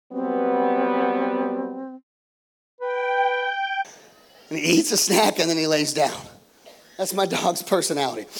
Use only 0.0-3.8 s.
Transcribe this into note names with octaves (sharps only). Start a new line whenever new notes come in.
F#3 G3 B3 C4
B4 G5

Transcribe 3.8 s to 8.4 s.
and he eats a snack and then he lays down. That's my dog's personality.